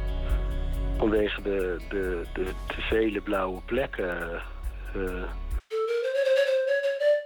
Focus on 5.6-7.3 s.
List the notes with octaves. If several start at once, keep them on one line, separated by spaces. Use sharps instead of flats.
A4
A#4
C5
C#5
C5
C#5
C5
C#5
C#5
D5